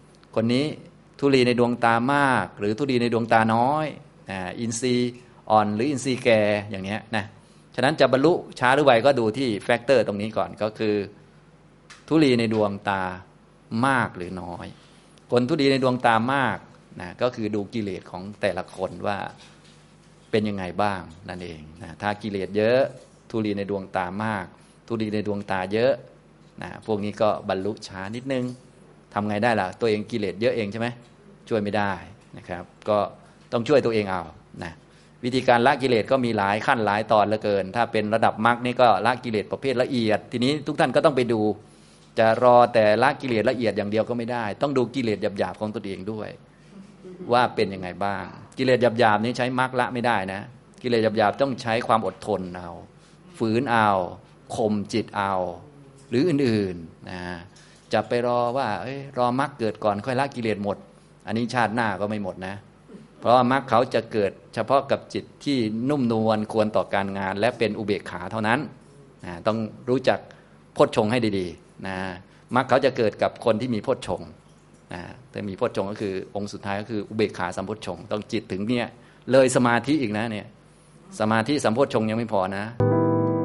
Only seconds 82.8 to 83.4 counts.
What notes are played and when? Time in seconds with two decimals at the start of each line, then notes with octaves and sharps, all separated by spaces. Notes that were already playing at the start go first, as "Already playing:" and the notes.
Already playing: A2 D#3 G3 B3
82.91 E4